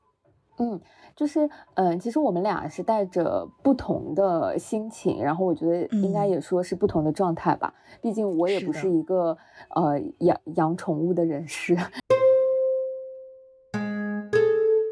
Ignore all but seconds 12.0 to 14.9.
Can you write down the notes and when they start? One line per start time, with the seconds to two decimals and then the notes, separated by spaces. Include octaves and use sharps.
12.10 C5
13.74 G#3
14.33 G#4 A4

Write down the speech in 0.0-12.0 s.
嗯。就是，嗯，其实我们俩是带着不同的心情，然后我觉得应该也说是不同的状态吧。毕竟我也不是一个呃养养宠物的人士，